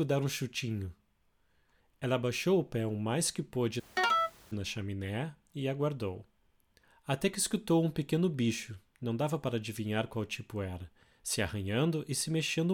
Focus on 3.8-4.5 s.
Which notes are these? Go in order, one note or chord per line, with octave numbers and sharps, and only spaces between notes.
F#4
A#4
E5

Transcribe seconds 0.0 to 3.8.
dar um chutinho. Ela abaixou o pé o mais que pôde